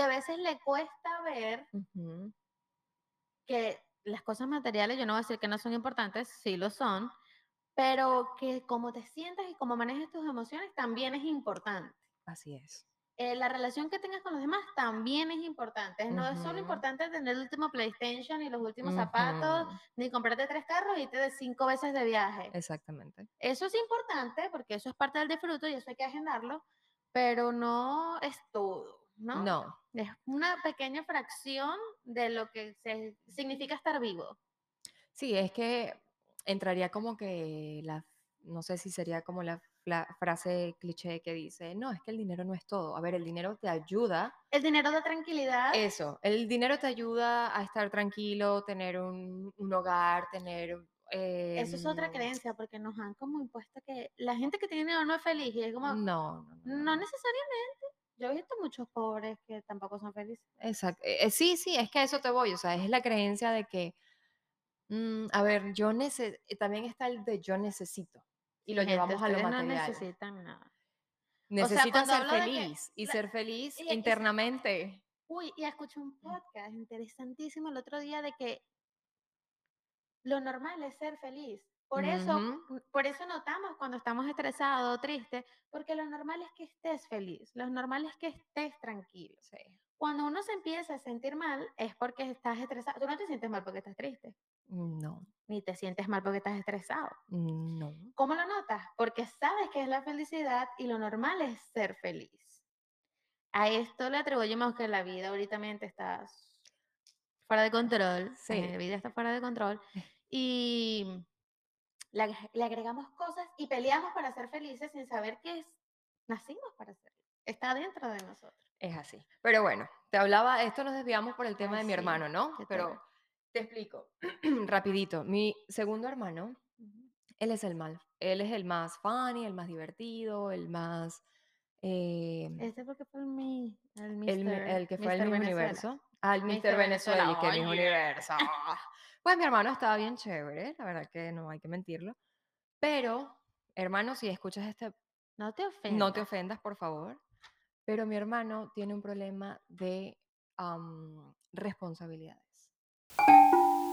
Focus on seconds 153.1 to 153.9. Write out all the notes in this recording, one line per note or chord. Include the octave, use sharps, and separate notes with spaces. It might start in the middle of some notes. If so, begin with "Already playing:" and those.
G#5
D4 G5 A5
F4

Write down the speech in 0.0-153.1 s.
a veces le cuesta ver que las cosas materiales, yo no voy a decir que no son importantes, sí lo son, pero que cómo te sientas y cómo manejes tus emociones también es importante. Así es. Eh, la relación que tengas con los demás también es importante. No es solo importante tener el último PlayStation y los últimos zapatos, ni comprarte tres carros y irte de cinco veces de viaje. Exactamente. Eso es importante porque eso es parte del disfruto y eso hay que agendarlo, pero no es todo, ¿no? No, Es una pequeña fracción de lo que se, significa estar vivo. sí, es que entraría como que la, no sé si sería como la frase cliché que dice, no, es que el dinero no es todo. A ver, el dinero te ayuda El dinero da tranquilidad. Eso, el dinero te ayuda a estar tranquilo, tener un, un hogar, tener... Eso es otra em, creencia porque nos han como impuesto que la gente que tiene dinero no es feliz y es como, No, no, no, no, necesariamente. Yo he visto muchos pobres que tampoco son felices. Exacto. eh, eh, sí, sí, es que a eso te voy, o sea, es la creencia de que, mm, a ver, yo necesito, también está el de yo necesito, y lo Gente, llevamos a lo ustedes no material. necesitan nada. Necesitas cuando ser hablo de que feliz, y la- ser feliz y- y- internamente. Uy, y escuché un podcast interesantísimo el otro día de que lo normal es ser feliz. Por eso, Ujú. mm, por eso notamos cuando estamos estresados o tristes, porque lo normal es que estés feliz, lo normal es que estés tranquilo. Sí. Cuando uno se empieza a sentir mal es porque estás estresado. Tú no te sientes mal porque estás triste, No, ni te sientes mal porque estás estresado. no. ¿Cómo lo notas? Porque sabes que es la felicidad y lo normal es ser feliz. A esto le atribuimos que la vida ahorita está fuera de control. Sí. La vida está fuera de control. Y le, le agregamos cosas y peleamos para ser felices sin saber que es, nacimos para serlo. Está dentro de nosotros. Es así. Pero bueno, te hablaba, esto nos desviamos por el tema Ay, de mi sí, hermano, ¿no? Pero. Te explico, rapidito. Mi segundo hermano, él es el mal, él es el más funny, el más divertido, el más, eh, Este porque fue el, mi, el, el, Mr. mi- el que fue el Venezuela. Universo. El Mr. Mr. Venezuela, que Venezuela, Miss oye. Universo. Pues mi hermano estaba bien chévere, la verdad que no hay que mentirlo. Pero, hermano, si escuchas este No te ofendas. no te ofendas, por favor. Pero mi hermano tiene un problema de am, responsabilidades.